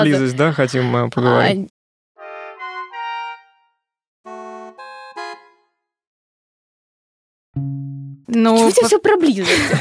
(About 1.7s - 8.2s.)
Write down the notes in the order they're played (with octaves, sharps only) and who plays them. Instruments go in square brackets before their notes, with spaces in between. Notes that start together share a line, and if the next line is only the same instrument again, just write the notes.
[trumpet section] F4 G4 A4 D#5
F#4 C6
A#4 G5 A#5
[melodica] A3 F#4
C5 G#5
F4 G#4 G#5 B5
[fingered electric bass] C#3